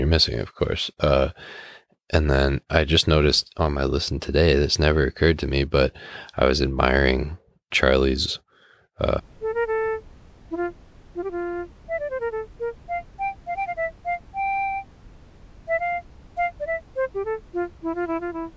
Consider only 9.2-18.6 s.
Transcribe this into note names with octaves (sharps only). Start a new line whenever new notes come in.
A4
A#4
A4
E4
F4
F4
G4
F4
E5
D5
C5
A#4
A4
A#4
F5
G5
F5
G5
F5
E5
F5
G5
E5
F5
F5
D5
E5
C5
G4
A4
F4
E4
F4
E4
F4
E4